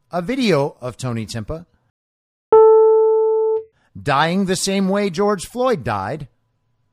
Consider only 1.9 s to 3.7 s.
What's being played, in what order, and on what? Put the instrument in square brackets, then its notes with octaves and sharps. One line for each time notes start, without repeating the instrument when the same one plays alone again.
[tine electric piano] A4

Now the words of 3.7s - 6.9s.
dying the same way George Floyd died,